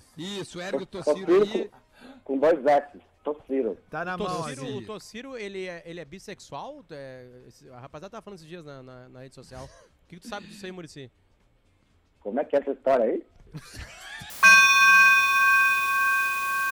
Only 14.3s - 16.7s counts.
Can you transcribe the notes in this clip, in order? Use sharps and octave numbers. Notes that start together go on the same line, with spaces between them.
C#6 G6 D#7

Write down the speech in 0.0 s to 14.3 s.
Isso, ergue o Tociro aí. com, com dois S. Tociro. Tá na mão Tociro, aqui. o Tociro, ele é, ele é bissexual? É, esse- a rapaziada tava falando esses dias na, na, na rede social. O que, que tu sabe disso aí, Murici? Como é que é essa história aí?